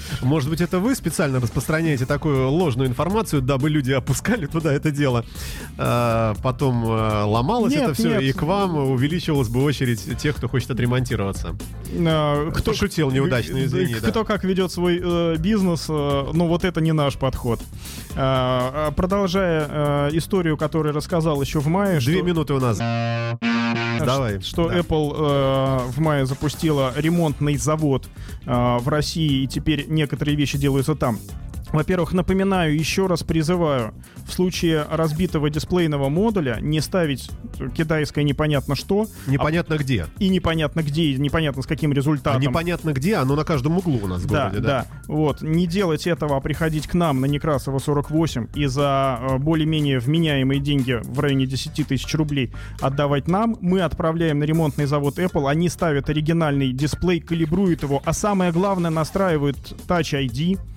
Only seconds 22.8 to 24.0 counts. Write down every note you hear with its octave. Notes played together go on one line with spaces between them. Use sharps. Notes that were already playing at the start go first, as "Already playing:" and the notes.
Already playing: A#2
A#2
A#2